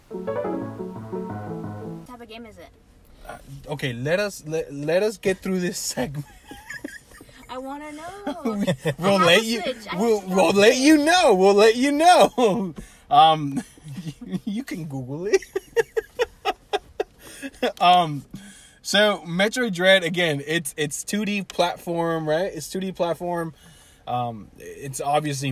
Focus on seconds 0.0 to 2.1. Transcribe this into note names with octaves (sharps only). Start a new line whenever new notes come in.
F#3 A3
A2 A4 C#5
B4 D5
F#3 A3 E4 G#4
C#4
A2
F#3 A3
A2
F#3 A3
G#2
E3 A3
G#2
E3 A3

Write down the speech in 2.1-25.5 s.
type of game is it? Okay, let us let, let us get through this segment. I want to know. We'll let you. We'll, we'll let you know. We'll let you know. Um, you can Google it. um, so Metroid Dread again. It's it's 2D platform, right? It's 2D platform. Um, it's obviously